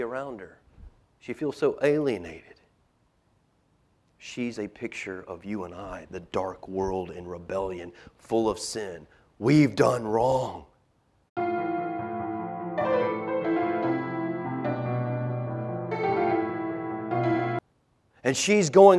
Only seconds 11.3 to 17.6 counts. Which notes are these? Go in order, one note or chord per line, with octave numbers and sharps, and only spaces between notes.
A2 F4
E3
E3
A2
A2
F3
F3
D5
A2 C5
B4
A2 A4
E3
C5
E3 E4
F4
A2
C3 E4
F3
F3
C3
B2 D4
B2
B2
B2
A2
F3
F3 A4
A2 G4
F4
A2 E4
E3
E3
A2
B2 F4
E4
B2
F4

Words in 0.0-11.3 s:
around her. She feels so alienated. She's a picture of you and I, the dark world in rebellion, full of sin, we've done wrong.